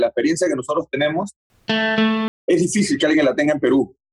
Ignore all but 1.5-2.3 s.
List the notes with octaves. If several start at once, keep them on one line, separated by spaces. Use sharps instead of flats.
A3
A3